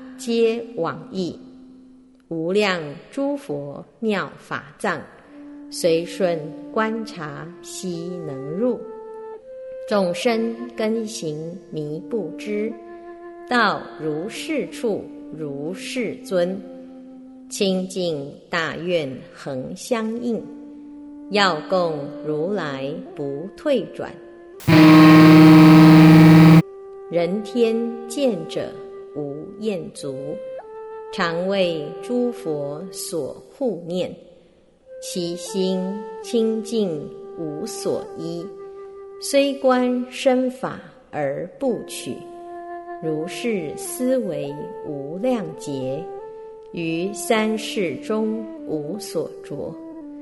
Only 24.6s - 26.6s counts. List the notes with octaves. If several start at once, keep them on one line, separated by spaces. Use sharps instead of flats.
E3 D#4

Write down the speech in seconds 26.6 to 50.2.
人天见者无厌足，常为诸佛所护念，其心清净无所依。虽观身法而不取，如是思维无量劫。于三世中无所着，